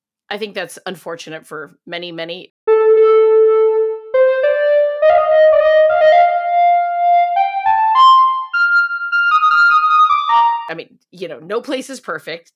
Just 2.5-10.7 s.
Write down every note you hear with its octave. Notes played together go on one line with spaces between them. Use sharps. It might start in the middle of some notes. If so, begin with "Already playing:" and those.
A4
A4
C5
D5
D#5
F5
D#5
D5
D#5
F5
D#5
F5
G5
A5
C6
F6
F6
D#6
F6
D#6
D#6
D6
A#5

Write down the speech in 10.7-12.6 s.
I mean, you know, no place is perfect.